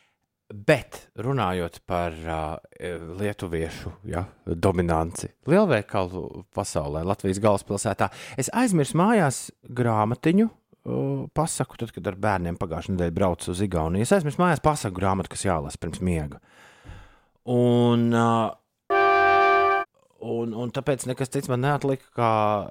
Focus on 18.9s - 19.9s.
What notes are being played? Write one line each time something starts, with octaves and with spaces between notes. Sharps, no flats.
F4 G4 D5 G5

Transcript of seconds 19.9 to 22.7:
un, un tāpēc nekas cits man neatlika, kā